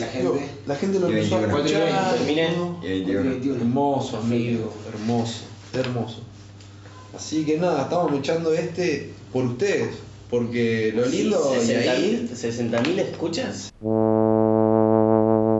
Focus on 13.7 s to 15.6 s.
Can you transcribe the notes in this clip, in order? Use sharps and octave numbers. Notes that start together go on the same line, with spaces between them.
A2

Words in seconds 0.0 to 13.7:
La Digo, gente. la gente lo empezó a 21. escuchar. Terminé. ¿no? Y 21. 21. Hermoso, amigo, hermoso, hermoso. Así que nada, estamos echando este por ustedes. Porque lo lindo y ahí 60.000 escuchas.